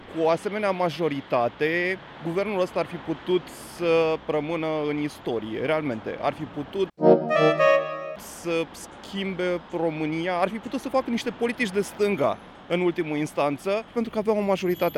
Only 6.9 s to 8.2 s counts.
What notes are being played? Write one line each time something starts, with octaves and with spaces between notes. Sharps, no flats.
D#3 F#3 A#3 D#4
D#5
D#3 D5 E5
C#5 D#5